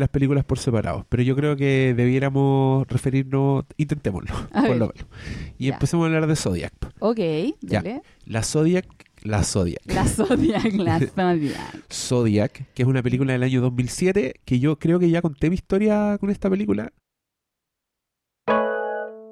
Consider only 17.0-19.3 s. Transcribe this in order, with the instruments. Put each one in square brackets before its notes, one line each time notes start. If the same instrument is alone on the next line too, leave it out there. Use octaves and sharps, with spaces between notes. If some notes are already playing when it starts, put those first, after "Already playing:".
[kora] A3 [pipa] B4 C#5 [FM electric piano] D#5 G#5 F#6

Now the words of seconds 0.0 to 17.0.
las películas por separado, pero yo creo que debiéramos referirnos, intentémoslo, A por ver. lo menos. Y Ya. empecemos a hablar de Zodiac. Ok, Ya. dale. La Zodiac, la Zodiac. La Zodiac, la Zodiac. Zodiac, que es una película del año 2007, que yo creo que ya conté mi historia con esta película.